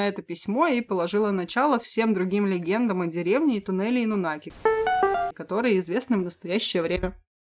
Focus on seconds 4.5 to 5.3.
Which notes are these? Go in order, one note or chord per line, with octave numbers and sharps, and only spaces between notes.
A4
F#5
G4
F5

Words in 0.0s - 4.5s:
это письмо и положило начало всем другим легендам о деревне и туннеле Инунаки,